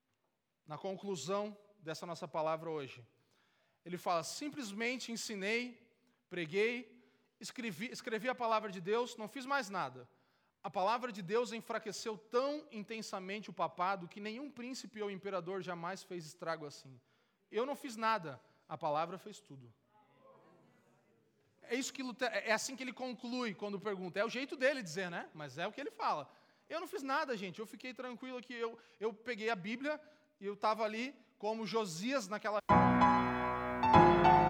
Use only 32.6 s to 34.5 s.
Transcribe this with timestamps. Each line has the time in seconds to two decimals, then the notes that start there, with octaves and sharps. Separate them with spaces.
32.69 B1 B2 F#3 G#5 B5
33.01 G#5 B5
33.83 A5
33.93 G#1 G#2 F3 G#5 B5
34.24 F#5 A5